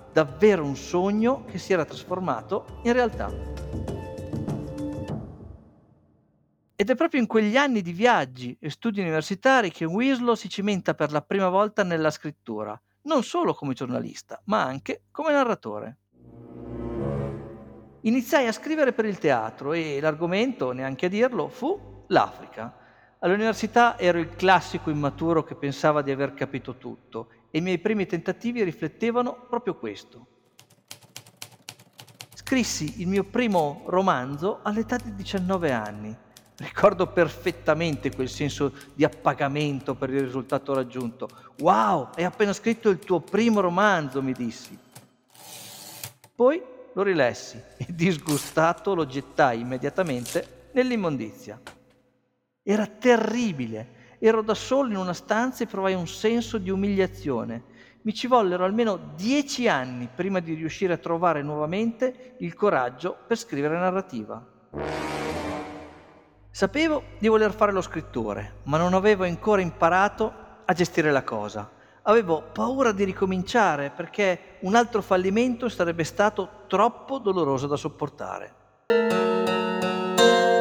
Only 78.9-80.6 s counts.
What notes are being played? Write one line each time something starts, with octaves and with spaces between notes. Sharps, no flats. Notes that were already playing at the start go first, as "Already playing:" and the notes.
Already playing: A3 A#4
F#3
F#3
F#3
A#3 C5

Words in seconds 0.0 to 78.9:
davvero un sogno che si era trasformato in realtà. Ed è proprio in quegli anni di viaggi e studi universitari che Winslow si cimenta per la prima volta nella scrittura, non solo come giornalista, ma anche come narratore. Iniziai a scrivere per il teatro e l'argomento, neanche a dirlo, fu l'Africa. All'università ero il classico immaturo che pensava di aver capito tutto e i miei primi tentativi riflettevano proprio questo. Scrissi il mio primo romanzo all'età di 19 anni. Ricordo perfettamente quel senso di appagamento per il risultato raggiunto. Wow, hai appena scritto il tuo primo romanzo, mi dissi. Poi lo rilessi e disgustato lo gettai immediatamente nell'immondizia. Era terribile. Ero da solo in una stanza e provai un senso di umiliazione. Mi ci vollero almeno dieci anni prima di riuscire a trovare nuovamente il coraggio per scrivere narrativa. Sapevo di voler fare lo scrittore, ma non avevo ancora imparato a gestire la cosa. Avevo paura di ricominciare perché un altro fallimento sarebbe stato troppo doloroso da sopportare.